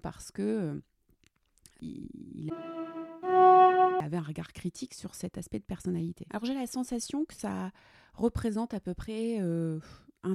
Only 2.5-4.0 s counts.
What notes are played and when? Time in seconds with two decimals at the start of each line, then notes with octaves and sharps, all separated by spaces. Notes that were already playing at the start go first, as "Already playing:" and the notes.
Already playing: E4
3.26 F#4